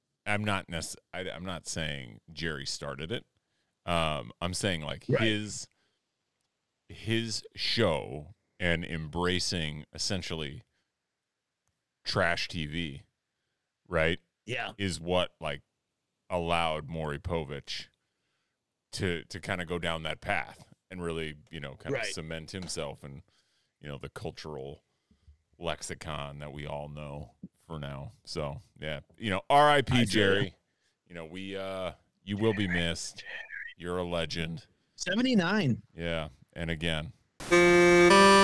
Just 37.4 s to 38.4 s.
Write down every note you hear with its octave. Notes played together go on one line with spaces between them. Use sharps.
F3
G3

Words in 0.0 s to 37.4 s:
I'm not necess- I, I'm not saying Jerry started it. Um, I'm saying like Right. his his show and embracing essentially trash TV, right, Yeah. is what like allowed Maury Povich to to kind of go down that path and really, you know, kind of Right. cement himself and you know the cultural lexicon that we all know for now. So yeah, you know, R.I.P. Jerry. You know, we uh, you will be missed. You're a legend. 79. Yeah, and again,